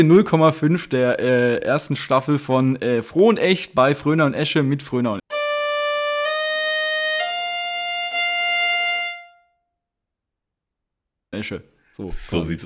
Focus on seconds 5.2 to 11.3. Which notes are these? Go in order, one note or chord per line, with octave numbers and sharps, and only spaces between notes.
D5
D#5
F5
F5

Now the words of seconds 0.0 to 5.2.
0,5 der äh, ersten Staffel von äh, Froh und Echt bei Fröner und Esche mit Fröner und